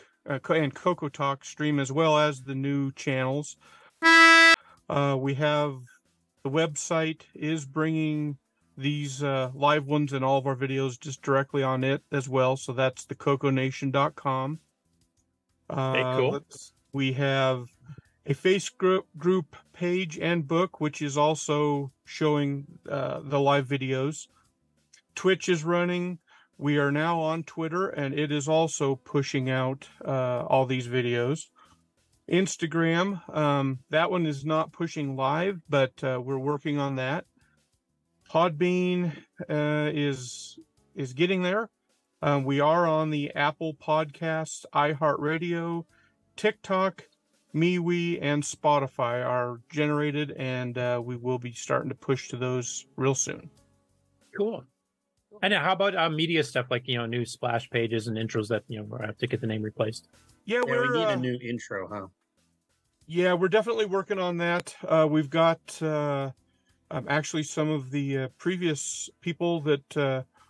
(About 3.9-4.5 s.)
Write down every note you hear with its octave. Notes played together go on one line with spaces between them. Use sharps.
E4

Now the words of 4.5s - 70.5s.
Uh, we have the website is bringing these uh, live ones and all of our videos just directly on it as well. So that's the coconation.com. Uh, Hey, cool. We have a Facebook group page and book, which is also showing uh, the live videos. Twitch is running. We are now on Twitter, and it is also pushing out uh, all these videos. Instagram, um, that one is not pushing live, but uh, we're working on that. Podbean uh, is is getting there. Um, we are on the Apple Podcasts, iHeartRadio, TikTok, MeWe, and Spotify are generated, and uh, we will be starting to push to those real soon. Cool. And now, how about uh, media stuff like you know new splash pages and intros that you know have to get the name replaced? Yeah, we we're need uh, a new intro, huh? Yeah, we're definitely working on that. Uh, we've got uh, um, actually some of the uh, previous people that uh,